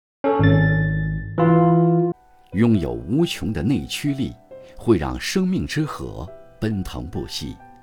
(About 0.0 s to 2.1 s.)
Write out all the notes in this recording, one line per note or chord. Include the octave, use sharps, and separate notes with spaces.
C#4 A4
G#1 A6
E3 F4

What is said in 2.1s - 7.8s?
拥有无穷的内驱力，会让生命之河奔腾不息，